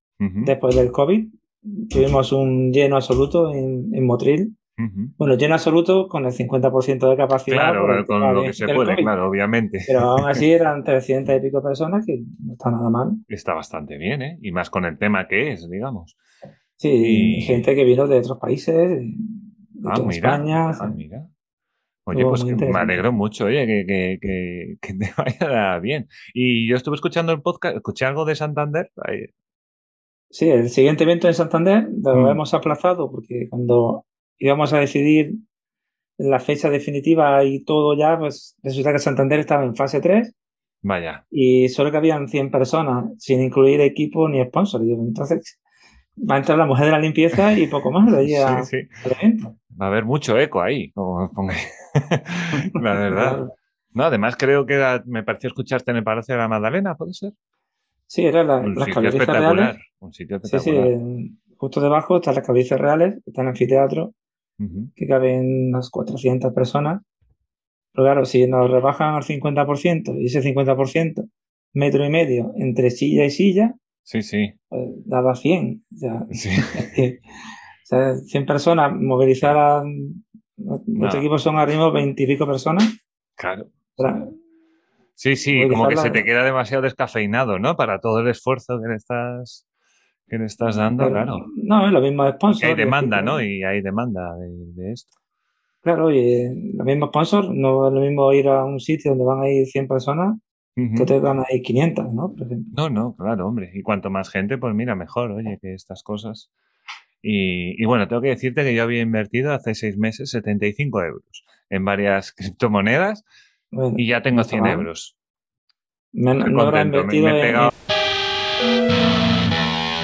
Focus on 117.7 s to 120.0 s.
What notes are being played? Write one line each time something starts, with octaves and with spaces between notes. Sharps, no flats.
G4 G#4 D#5
A#3 B4 E5
F2 A2
E2 E3